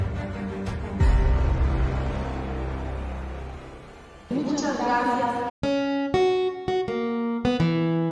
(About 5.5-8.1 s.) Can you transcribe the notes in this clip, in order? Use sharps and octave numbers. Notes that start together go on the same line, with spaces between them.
C#4
F#4
F#4
A#3
B3
E3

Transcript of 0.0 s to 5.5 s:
Muchas gracias